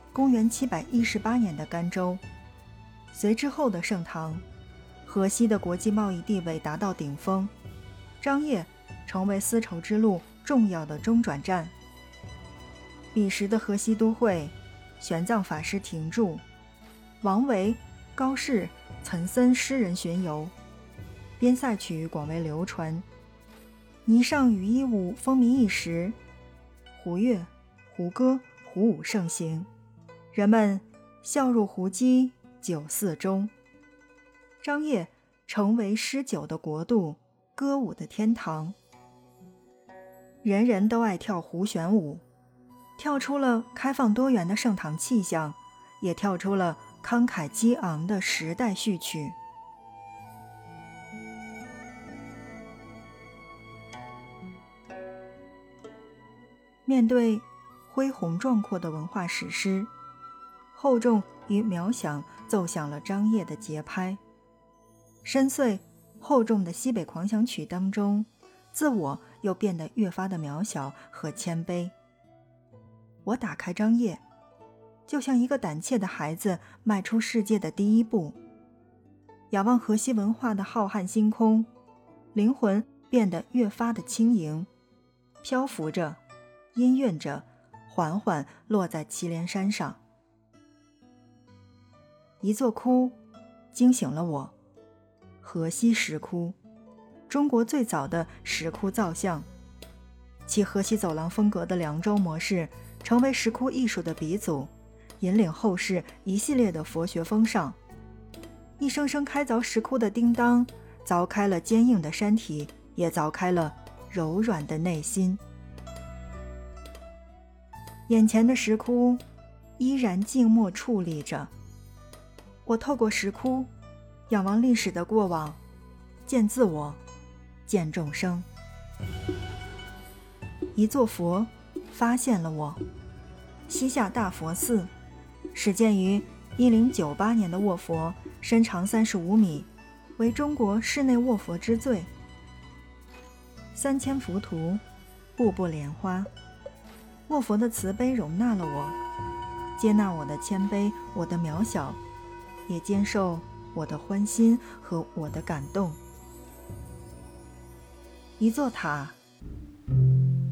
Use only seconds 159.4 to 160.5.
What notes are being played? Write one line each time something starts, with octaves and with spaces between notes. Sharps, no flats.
D4 D#4
C3 F3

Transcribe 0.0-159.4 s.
公元七百一十八年的甘州，随之后的盛唐。河西的国际贸易地位达到顶峰，张掖成为丝绸之路重要的中转站。彼时的河西都会，玄奘法师停驻，王维、高适、岑参诗人巡游，边塞曲广为流传，霓裳羽衣舞风靡一时，胡乐、胡歌、胡舞盛行，人们笑入胡姬酒肆中。张掖成为诗酒的国度，歌舞的天堂。人人都爱跳胡旋舞，跳出了开放多元的盛唐气象，也跳出了慷慨激昂的时代序曲。面对恢宏壮阔的文化史诗，厚重与渺小奏响了张掖的节拍。深邃、厚重的西北狂想曲当中，自我又变得越发的渺小和谦卑。我打开张掖，就像一个胆怯的孩子迈出世界的第一步，仰望河西文化的浩瀚星空，灵魂变得越发的轻盈，漂浮着，氤氲着，缓缓落在祁连山上。一座窟惊醒了我。河西石窟，中国最早的石窟造像，其河西走廊风格的凉州模式，成为石窟艺术的鼻祖，引领后世一系列的佛学风尚。一声声开凿石窟的叮当，凿开了坚硬的山体，也凿开了柔软的内心。眼前的石窟依然静默矗立着，我透过石窟。仰望历史的过往，见自我，见众生。一座佛发现了我。西夏大佛寺，始建于一零九八年的卧佛，身长三十五米，为中国室内卧佛之最。三千浮屠，步步莲花。卧佛的慈悲容纳了我，接纳我的谦卑，我的渺小，也接受。我的欢心和我的感动，一座塔